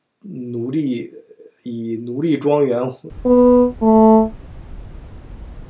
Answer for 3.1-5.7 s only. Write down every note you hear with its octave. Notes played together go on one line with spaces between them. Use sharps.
B3
A3